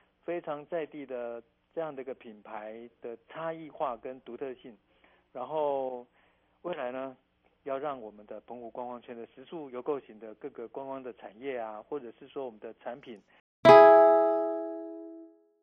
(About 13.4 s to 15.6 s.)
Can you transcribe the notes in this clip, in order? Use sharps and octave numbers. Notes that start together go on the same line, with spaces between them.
E4 G#4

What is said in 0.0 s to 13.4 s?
非常在地的这样的一个品牌的差异化跟独特性。然后未来呢，要让我们的澎湖观光圈的食宿游购型的各个观光的产业啊，或者是说我们的产品